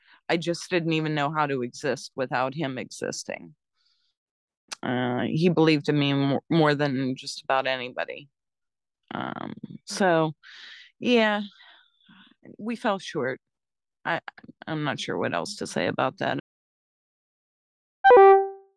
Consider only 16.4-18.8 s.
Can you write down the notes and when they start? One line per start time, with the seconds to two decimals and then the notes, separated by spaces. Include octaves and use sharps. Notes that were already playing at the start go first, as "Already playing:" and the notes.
18.04 G5
18.10 B4
18.17 G4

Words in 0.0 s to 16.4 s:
I just didn't even know how to exist without him existing. Uh, he believed in me more, more than just about anybody. Um, so, yeah, we fell short. I I'm not sure what else to say about that.